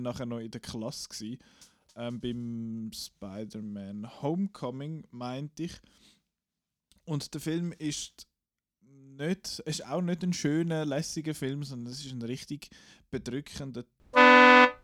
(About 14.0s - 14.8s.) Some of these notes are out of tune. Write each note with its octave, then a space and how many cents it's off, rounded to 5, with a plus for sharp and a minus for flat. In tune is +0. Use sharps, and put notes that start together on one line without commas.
B3 +20 D4 +0